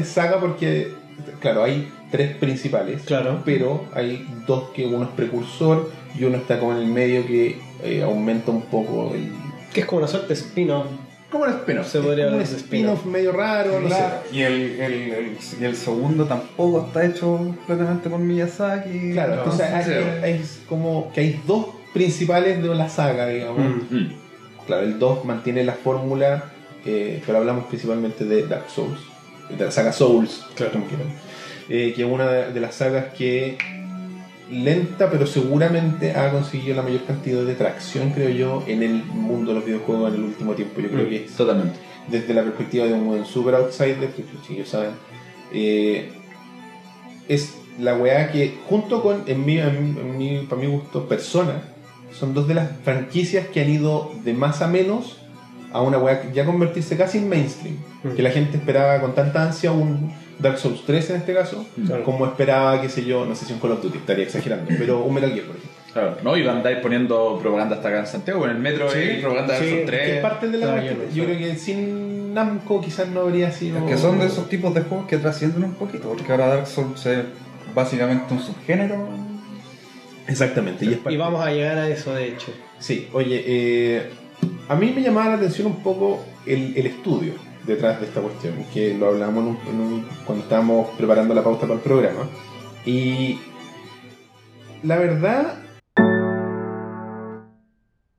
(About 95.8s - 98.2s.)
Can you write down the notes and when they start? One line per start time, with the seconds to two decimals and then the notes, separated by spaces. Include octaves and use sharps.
95.97 A2 F#3 A4 A6